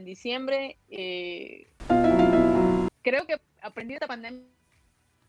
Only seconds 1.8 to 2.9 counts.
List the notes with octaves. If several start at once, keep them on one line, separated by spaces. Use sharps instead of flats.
B2 F4 F5
E4 E5
F#3
F4 F5
B2 E4 E5
F#3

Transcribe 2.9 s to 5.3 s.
creo que aprendí de esta pandemia